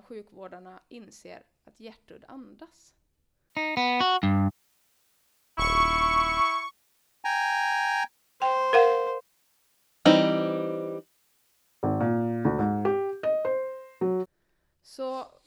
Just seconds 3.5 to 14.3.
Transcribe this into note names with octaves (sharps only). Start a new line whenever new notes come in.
D#4
B3
F#4
G2
D#1 E4 C#6
G5 G#5 A#5
C5 G5
A#4 F5 F#5
E3 G3 C4 D#4
G#1
A#2
D2
G#2
G4
D#5
C5
F#3